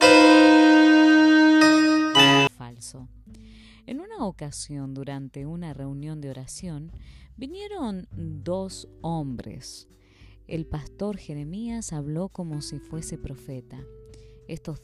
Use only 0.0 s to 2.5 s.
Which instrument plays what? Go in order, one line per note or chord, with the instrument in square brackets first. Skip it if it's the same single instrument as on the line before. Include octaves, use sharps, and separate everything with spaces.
[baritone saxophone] D#4 [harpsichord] F4 B4 C5
[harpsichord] D#5
[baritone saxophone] C#3 [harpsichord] A5 B5